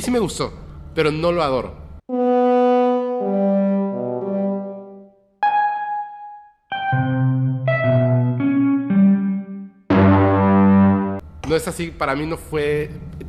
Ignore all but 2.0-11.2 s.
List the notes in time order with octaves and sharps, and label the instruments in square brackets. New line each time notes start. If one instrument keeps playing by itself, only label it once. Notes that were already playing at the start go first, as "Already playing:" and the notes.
[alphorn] B3
G3
B2
G3
[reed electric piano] G#5
[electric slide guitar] G5
C3
E5
B2
C#4
G3
[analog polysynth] G2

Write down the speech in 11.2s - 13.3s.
No es así, para mí no fue...